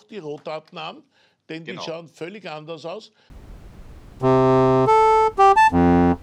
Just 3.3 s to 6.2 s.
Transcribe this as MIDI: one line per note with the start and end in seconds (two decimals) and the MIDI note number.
4.22 4.85 48
4.87 5.27 69
5.38 5.52 67
5.56 5.67 81
5.72 6.12 41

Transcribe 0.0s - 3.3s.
die Rohdaten an, denn die genau. schauen völlig anders aus.